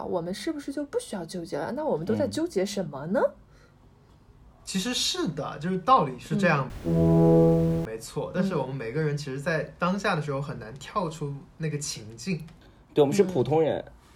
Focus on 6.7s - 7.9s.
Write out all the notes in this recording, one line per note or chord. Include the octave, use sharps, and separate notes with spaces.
E2 E3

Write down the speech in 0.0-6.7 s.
我们是不是就不需要纠结了？那我们都在嗯纠结什么呢？其实是的，就是道理是这样，嗯。